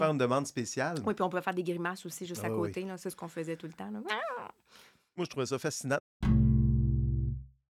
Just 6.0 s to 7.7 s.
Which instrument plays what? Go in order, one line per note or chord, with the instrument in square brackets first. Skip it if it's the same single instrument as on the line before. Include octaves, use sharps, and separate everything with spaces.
[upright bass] C2 A2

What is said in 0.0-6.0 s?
faire une demande spéciale. Oui, puis on pouvait faire des grimaces aussi juste à Ah oui. côté. C'est ce qu'on faisait tout le temps. là. Moi, je trouvais ça fascinant.